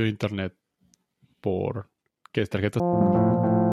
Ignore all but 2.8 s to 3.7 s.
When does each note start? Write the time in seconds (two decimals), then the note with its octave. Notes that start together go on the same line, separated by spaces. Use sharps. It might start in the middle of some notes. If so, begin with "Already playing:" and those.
Already playing: F3
2.92 A2
3.01 G2
3.15 A2
3.29 A#2
3.43 A2